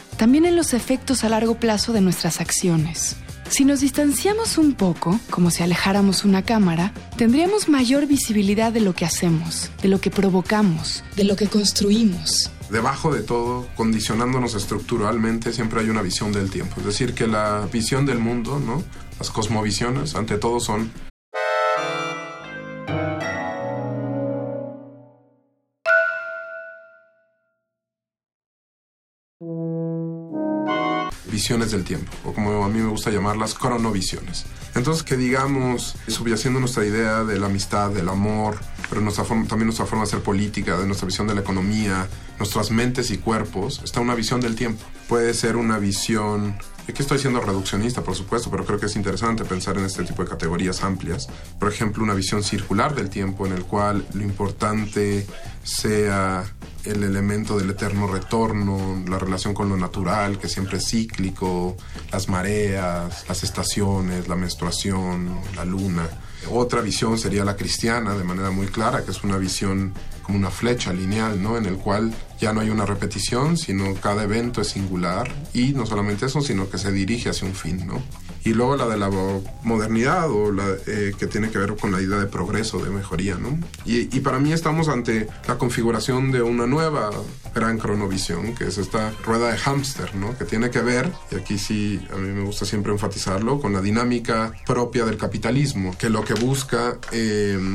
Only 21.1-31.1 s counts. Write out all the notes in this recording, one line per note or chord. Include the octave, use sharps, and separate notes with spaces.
A4 C5 D#5 E5 F#5
D3 E3 E5 D6 F6
G#1 C5
G2 D#3 E4 F#5 G5
F#2 B3 C#4 D4 E5 A#6
B2 G#3
E5 F6 F#6
E3
C#2 D#4
E2 F#4 F#5 C6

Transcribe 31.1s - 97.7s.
visiones del tiempo, o como a mí me gusta llamarlas, cronovisiones. Entonces, que digamos, subyaciendo nuestra idea de la amistad, del amor, pero nuestra también nuestra forma de hacer política, de nuestra visión de la economía, nuestras mentes y cuerpos, está una visión del tiempo. Puede ser una visión Aquí estoy siendo reduccionista, por supuesto, pero creo que es interesante pensar en este tipo de categorías amplias. Por ejemplo, una visión circular del tiempo en el cual lo importante sea el elemento del eterno retorno, la relación con lo natural, que siempre es cíclico, las mareas, las estaciones, la menstruación, la luna. Otra visión sería la cristiana, de manera muy clara, que es una visión como una flecha lineal, ¿no? En el cual ya no hay una repetición, sino cada evento es singular y no solamente eso, sino que se dirige hacia un fin, ¿no? Y luego la de la modernidad o la eh, que tiene que ver con la idea de progreso, de mejoría, ¿no? Y, y, para mí estamos ante la configuración de una nueva gran cronovisión, que es esta rueda de hámster, ¿no? Que tiene que ver, y aquí sí a mí me gusta siempre enfatizarlo, con la dinámica propia del capitalismo, que lo que busca eh,